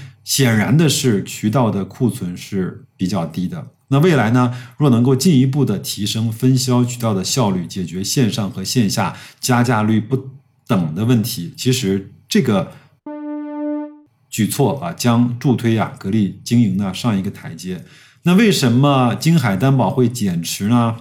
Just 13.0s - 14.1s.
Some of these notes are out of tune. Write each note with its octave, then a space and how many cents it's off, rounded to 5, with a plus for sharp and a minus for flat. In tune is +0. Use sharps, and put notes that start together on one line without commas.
D4 +20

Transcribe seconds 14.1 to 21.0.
举措啊，将助推啊格力经营呢上一个台阶。那为什么金海担保会减持呢？